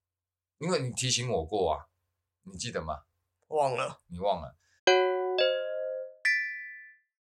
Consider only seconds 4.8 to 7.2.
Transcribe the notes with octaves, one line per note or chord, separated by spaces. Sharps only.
F#4 C#5 F#5
C5 D#5
A6 B6 D7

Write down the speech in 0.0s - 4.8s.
因为你提醒我过啊，你记得吗？忘了，你忘了，